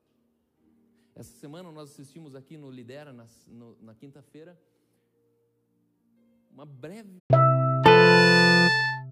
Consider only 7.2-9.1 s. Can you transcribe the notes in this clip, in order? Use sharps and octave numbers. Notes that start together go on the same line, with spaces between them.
C3 E5
F3 A4 B4 A5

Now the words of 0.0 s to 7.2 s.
Essa semana nós assistimos aqui no Lidera, na, na quinta-feira, uma breve